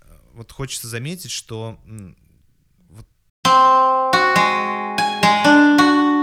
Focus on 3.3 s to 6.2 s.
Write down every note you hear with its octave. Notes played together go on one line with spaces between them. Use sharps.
C4
F#4
G#3
G#5
G#3
D4
F#4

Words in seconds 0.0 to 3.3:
вот хочется заметить, что вот